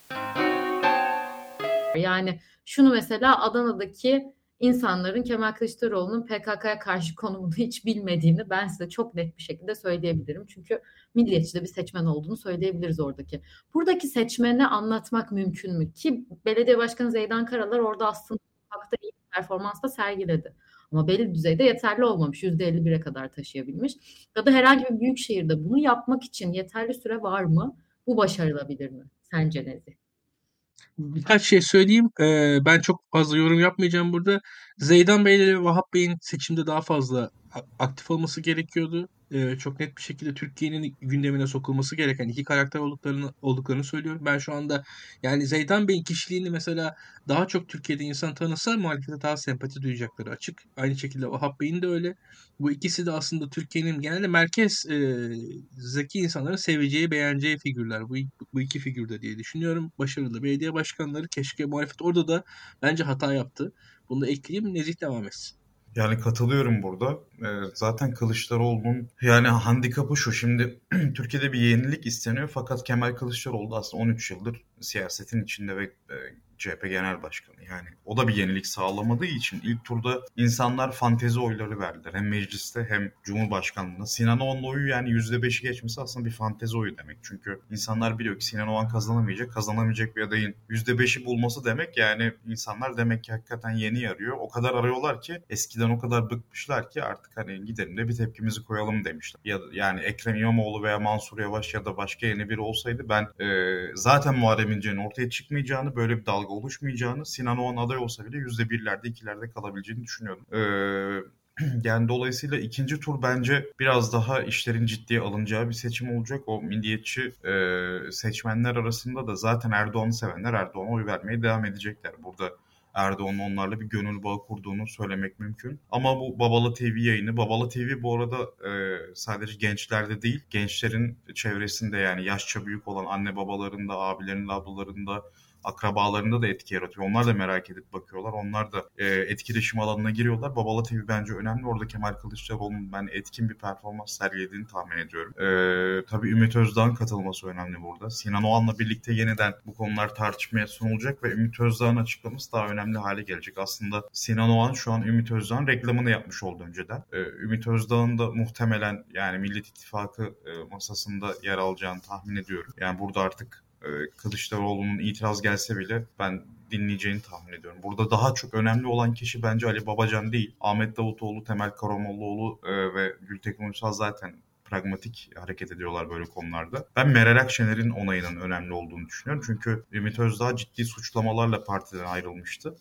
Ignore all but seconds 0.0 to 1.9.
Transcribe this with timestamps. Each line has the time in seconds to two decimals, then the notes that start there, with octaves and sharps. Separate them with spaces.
0.10 G#2 C4
0.35 C4 D#4 F#4 C#5
0.83 B3 C5 C#5 G5 A5
1.60 G#4 E5